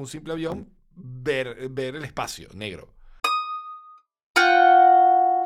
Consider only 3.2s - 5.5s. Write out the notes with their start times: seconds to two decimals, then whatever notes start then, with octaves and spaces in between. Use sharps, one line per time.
3.24 D#6
4.36 F4 F#4 F#5 G5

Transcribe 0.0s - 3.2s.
un simple avión ver, ver el espacio negro.